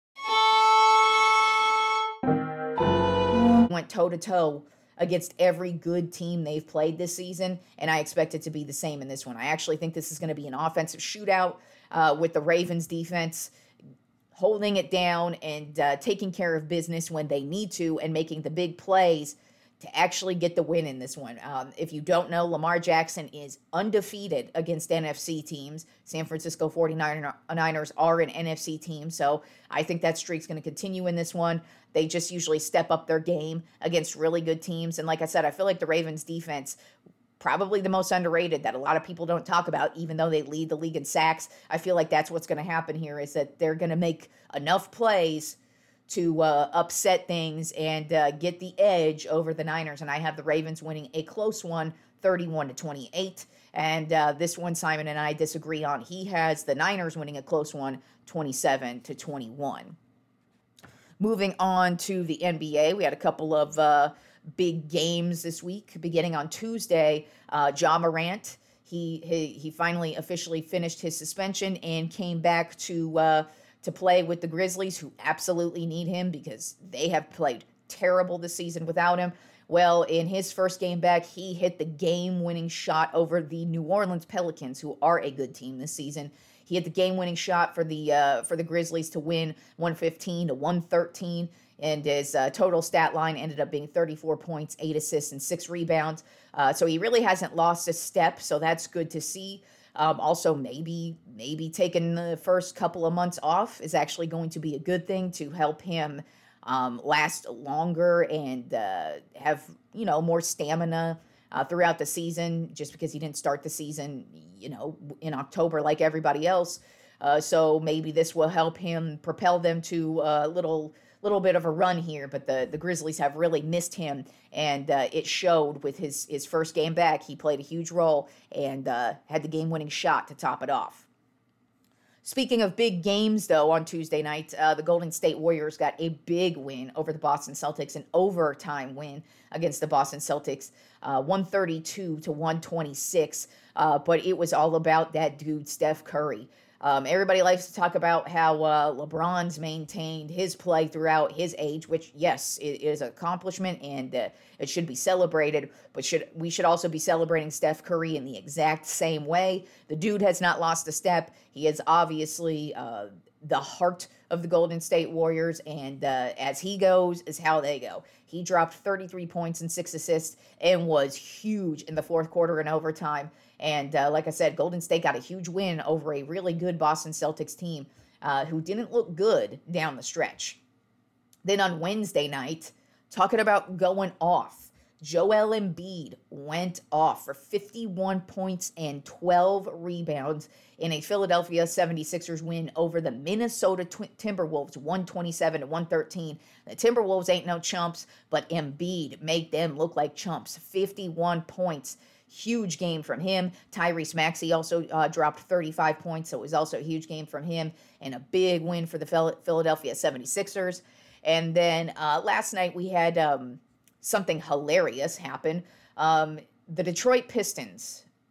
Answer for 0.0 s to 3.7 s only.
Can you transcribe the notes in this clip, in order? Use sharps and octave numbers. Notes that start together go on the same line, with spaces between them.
A4 C#6
D#3 C4
F#1 F3 B4 A5
A#3